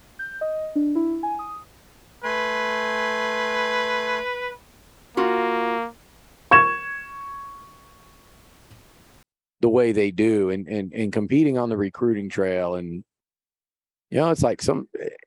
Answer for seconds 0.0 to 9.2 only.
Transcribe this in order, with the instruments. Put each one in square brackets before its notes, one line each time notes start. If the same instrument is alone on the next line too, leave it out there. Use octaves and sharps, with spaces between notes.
[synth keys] G6
D#5
D4
E4
G#5
D#6
[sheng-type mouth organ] A3 G#5 C6 [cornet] B4
[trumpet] A#3 [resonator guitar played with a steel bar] F4 F#4
[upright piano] C#6 G#6 E7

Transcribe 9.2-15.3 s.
the way they do and and and competing on the recruiting trail, and you know, it's like some